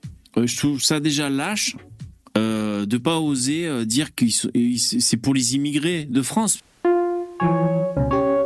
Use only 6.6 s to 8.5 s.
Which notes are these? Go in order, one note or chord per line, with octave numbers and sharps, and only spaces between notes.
F4
E3 F3 C#5 G#5
C#2 B2 C#4
C#4 G4 C#5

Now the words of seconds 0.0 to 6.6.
Euh, Je trouve ça déjà lâche. Euh, de pas oser euh, dire que c'est pour les immigrés de France.